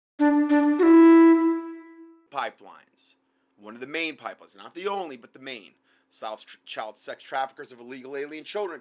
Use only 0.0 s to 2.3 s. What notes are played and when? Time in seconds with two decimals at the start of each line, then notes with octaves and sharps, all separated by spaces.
0.20 D4
0.50 D4
0.79 F#4
0.83 E4